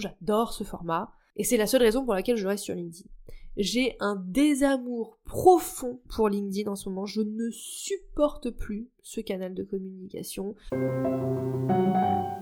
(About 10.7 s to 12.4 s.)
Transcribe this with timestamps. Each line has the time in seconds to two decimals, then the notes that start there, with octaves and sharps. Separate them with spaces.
10.72 C3 C5
10.88 C4
11.04 C3 E5
11.21 C3
11.36 C3
11.53 C3
11.69 F#3 F#5
11.86 F#3
11.95 F#5
12.02 G2 G5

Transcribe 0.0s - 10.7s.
J'adore ce format. Et c'est la seule raison pour laquelle je reste sur LinkedIn. J'ai un désamour profond pour LinkedIn en ce moment. Je ne supporte plus ce canal de communication.